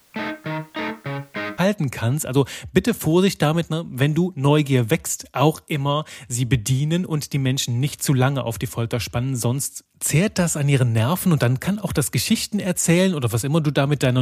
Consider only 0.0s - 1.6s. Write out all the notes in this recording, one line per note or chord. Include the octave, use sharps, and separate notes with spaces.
A3 D#4
D#3
A3 D#4
C#3
G#3 D#4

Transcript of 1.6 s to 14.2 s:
halten kannst, also bitte Vorsicht damit, ne, wenn du Neugier wächst, auch immer sie bedienen und die Menschen nicht zu lange auf die Folter spannen, sonst zehrt das an ihren Nerven und dann kann auch das Geschichten erzählen oder was immer du da mit deiner